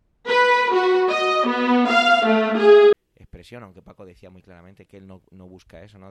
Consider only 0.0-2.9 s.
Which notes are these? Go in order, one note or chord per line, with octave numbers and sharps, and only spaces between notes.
B4
F#4
D#5
B3
F5
A3
G#4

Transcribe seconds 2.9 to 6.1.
expresión, aunque Paco decía muy claramente que él no, no busca eso, ¿no?